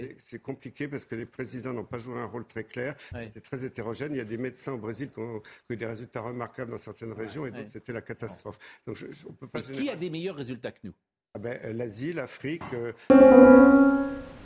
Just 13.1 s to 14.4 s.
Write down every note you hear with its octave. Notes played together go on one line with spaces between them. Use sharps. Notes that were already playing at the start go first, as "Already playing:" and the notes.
Already playing: C4 C#4
C#4
B3
C#4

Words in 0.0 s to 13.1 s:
c'est compliqué parce que les présidents n'ont pas joué un rôle très clair. C'est très hétérogène. Il y a des médecins au Brésil qui ont, eu des résultats remarquables dans certaines régions et d'autres, c'était la catastrophe. Donc, je, on peut pas. qui a des meilleurs résultats que nous? Ah ben, euh, L'Asie, l'Afrique, euh,